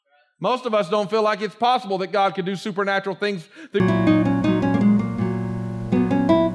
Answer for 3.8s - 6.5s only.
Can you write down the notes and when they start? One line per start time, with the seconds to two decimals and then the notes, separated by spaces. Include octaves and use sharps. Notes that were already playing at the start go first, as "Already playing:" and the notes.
Already playing: A#2 F#3
3.88 E4
4.07 D#4
4.25 C#4
4.44 A#2 F#3 D#4
4.62 C#4
4.74 A#3
4.81 G#3
4.99 A#3
5.18 A#2 F#3
5.92 A#2 F#3 B3
6.11 C#4
6.29 E4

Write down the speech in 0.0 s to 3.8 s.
Most of us don't feel like it's possible that God could do supernatural things through